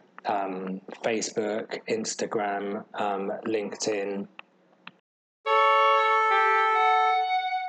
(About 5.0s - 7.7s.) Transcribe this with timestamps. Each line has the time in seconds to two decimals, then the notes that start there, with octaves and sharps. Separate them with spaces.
5.46 A4 C#5
6.31 G4
6.75 F#5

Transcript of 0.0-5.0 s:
um, Facebook, Instagram, um, LinkedIn,